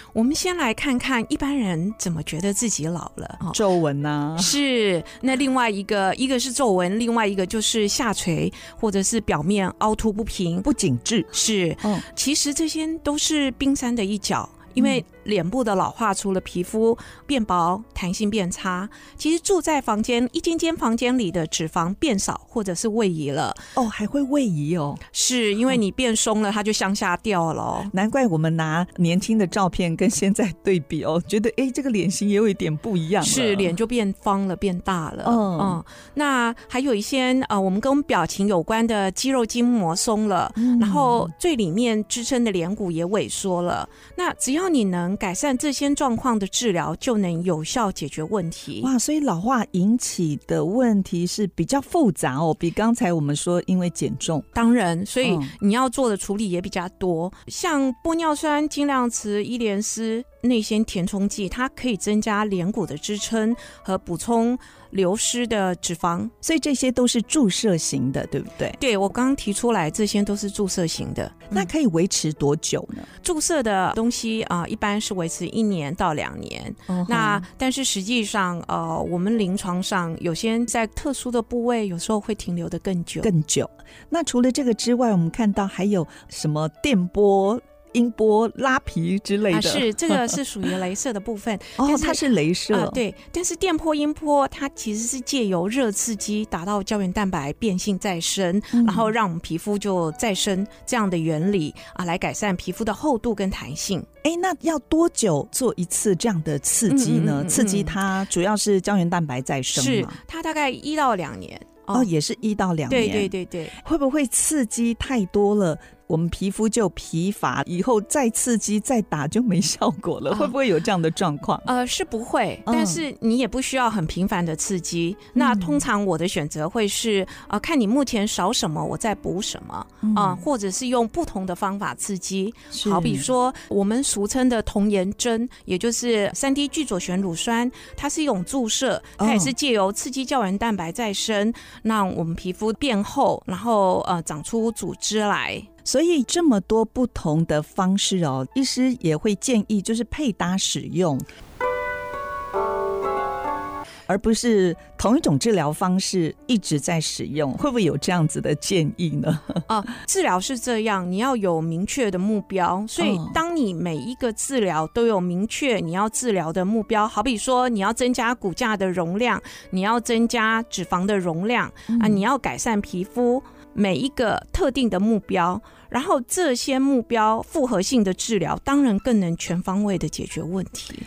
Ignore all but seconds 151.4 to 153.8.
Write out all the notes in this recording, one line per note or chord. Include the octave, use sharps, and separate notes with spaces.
B4 D5
C#5
G3 A3 C#6
C5 C#5 E5 G#5
F5 F#5
D4 C#5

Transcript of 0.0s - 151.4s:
我们先来看看一般人怎么觉得自己老了。皱纹呢，是。那另外一个，一个是皱纹，另外一个就是下垂，或者是表面凹凸不平、不紧致。是，嗯，其实这些都是冰山的一角。因为脸部的老化，除了皮肤变薄、弹性变差，其实住在房间一间间房间里的脂肪变少，或者是位移了。哦，还会位移哦？是因为你变松了，它就向下掉了哦。难怪我们拿年轻的照片跟现在对比哦，觉得哎，这个脸型也有一点不一样。是，脸就变方了，变大了。嗯嗯。那还有一些呃，我们跟表情有关的肌肉筋膜松了，嗯、然后最里面支撑的脸骨也萎缩了。那只要只要你能改善这些状况的治疗，就能有效解决问题。哇，所以老化引起的问题是比较复杂哦，比刚才我们说因为减重，当然，所以你要做的处理也比较多，嗯、像玻尿酸、精量瓷、伊莲丝。内些填充剂，它可以增加脸骨的支撑和补充流失的脂肪，所以这些都是注射型的，对不对？对，我刚刚提出来，这些都是注射型的。那可以维持多久呢？注射的东西啊、呃，一般是维持一年到两年。Uh-huh. 那但是实际上，呃，我们临床上有些在特殊的部位，有时候会停留的更久。更久。那除了这个之外，我们看到还有什么电波？音波拉皮之类的。啊、是 这个是属于镭射的部分。哦，它是镭射、呃。对，但是电波、音波它其实是借由热刺激达到胶原蛋白变性再生，嗯、然后让我们皮肤就再生这样的原理啊，来改善皮肤的厚度跟弹性。哎，那要多久做一次这样的刺激呢？刺激它主要是胶原蛋白再生是它大概一到两年。哦，也是一到两年。对对对对，会不会刺激太多了？我们皮肤就疲乏，以后再刺激再打就没效果了，会不会有这样的状况？呃，是不会，但是你也不需要很频繁的刺激。嗯、那通常我的选择会是，呃，看你目前少什么，我再补什么啊、或者是用不同的方法刺激。好比说我们俗称的童颜针，也就是三 D 聚左旋乳酸，它是一种注射，它也是借由刺激胶原蛋白再生，让我们皮肤变厚，然后呃长出组织来。所以这么多不同的方式哦，医师也会建议就是配搭使用，